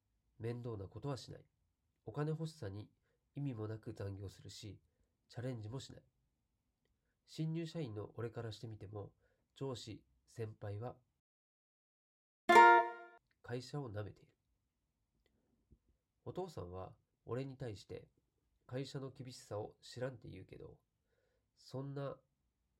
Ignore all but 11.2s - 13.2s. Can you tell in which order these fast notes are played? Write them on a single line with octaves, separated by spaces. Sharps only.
F4 F5 A#4